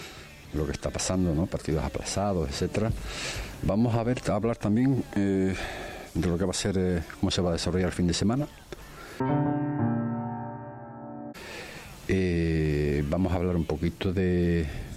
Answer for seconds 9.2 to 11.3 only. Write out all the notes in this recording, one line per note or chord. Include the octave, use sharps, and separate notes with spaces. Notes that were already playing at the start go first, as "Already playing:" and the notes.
Already playing: C3
D3
D3
A#2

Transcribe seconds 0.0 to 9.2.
lo que está pasando, ¿no? partidos aplazados, etcétera. Vamos a ver, a hablar también eh, de lo que va a ser, eh, cómo se va a desarrollar el fin de semana.